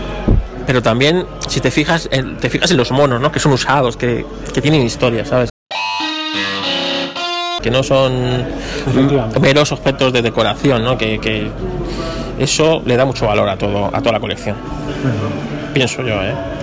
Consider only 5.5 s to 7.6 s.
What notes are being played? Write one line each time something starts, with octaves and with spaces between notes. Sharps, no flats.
G5 A5
D#4
G2
F3 C#4
F4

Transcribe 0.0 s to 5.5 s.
Pero también, si te fijas, en, te fijas en los monos, ¿no? Que son usados, que, que tienen historia, ¿sabes?